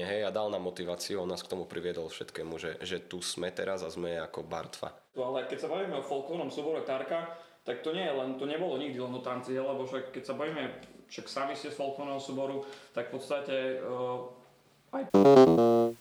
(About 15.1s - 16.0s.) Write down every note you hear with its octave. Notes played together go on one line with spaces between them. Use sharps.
G2
C#3
C3
E2
A#2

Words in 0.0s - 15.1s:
hej, a dal nám motiváciu, on nás k tomu priviedol všetkému, že, že tu sme teraz a sme ako Bartva. Ale keď sa bavíme o folklórnom súbore Tarka, tak to nie je len, to nebolo nikdy len o tanci, lebo však keď sa bavíme, však sami ste z folklórneho súboru, tak v podstate uh, aj